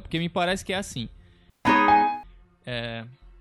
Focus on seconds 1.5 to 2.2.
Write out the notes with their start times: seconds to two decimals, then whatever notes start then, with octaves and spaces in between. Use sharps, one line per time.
1.65 G#3 B3 D#4 G#4 C#5 B5
1.88 G#5